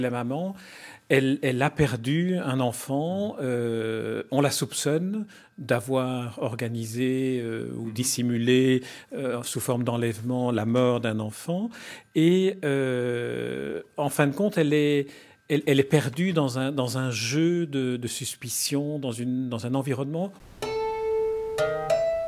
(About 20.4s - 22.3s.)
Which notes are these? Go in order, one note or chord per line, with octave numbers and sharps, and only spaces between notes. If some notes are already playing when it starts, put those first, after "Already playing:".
A4
D#3
E5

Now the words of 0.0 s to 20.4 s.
la maman. Elle, elle a perdu un enfant. Euh, on la soupçonne d'avoir organisé euh, ou dissimulé sous forme d'enlèvement la mort d'un enfant. Et en fin de compte, elle est, elle, est perdue dans un, dans un jeu de, suspicion, dans, une, dans un environnement.